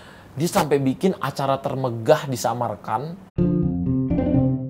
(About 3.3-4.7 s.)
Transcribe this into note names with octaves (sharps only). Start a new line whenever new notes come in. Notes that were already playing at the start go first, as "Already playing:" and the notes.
D3 F3
F2
C3
F2 D4
C4
D4
C3 C4